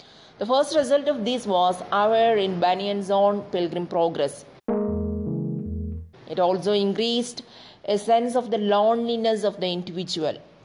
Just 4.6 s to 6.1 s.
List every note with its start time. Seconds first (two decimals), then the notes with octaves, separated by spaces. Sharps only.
4.68 G#3 A#3
4.88 E2
5.27 C#3 E3
5.65 E2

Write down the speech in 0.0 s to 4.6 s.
The first result of this was our in Bunyan's own pilgrim progress.